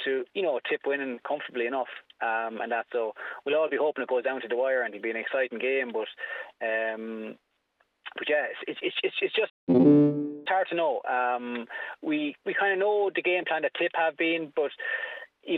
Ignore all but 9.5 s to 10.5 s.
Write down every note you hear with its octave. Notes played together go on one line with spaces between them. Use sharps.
F2
B2
F2
D3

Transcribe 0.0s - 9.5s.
to you know a tip winning comfortably enough, um, and that. So we'll all be hoping it goes down to the wire and it'll be an exciting game, but. Um, but yeah, it's it's it's, it's just